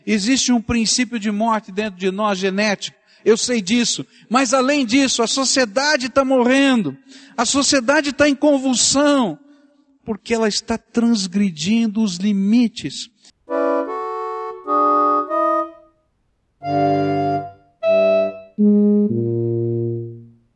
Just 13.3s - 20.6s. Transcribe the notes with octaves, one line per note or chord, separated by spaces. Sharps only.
C#4 E4 B4 D5
F#4 A4
D4 F#4 G#4
E4 D#5
G2 D3 F5
G2 E5
G#3
A#2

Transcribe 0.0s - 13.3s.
Existe um princípio de morte dentro de nós genético. Eu sei disso. Mas além disso, a sociedade está morrendo. A sociedade está em convulsão. Porque ela está transgredindo os limites